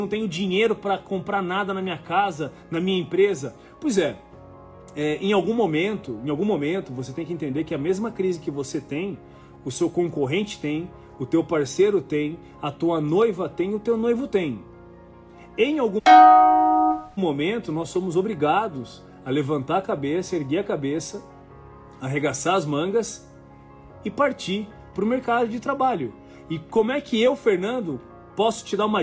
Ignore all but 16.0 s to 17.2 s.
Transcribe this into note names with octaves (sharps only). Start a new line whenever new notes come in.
D#4 F#4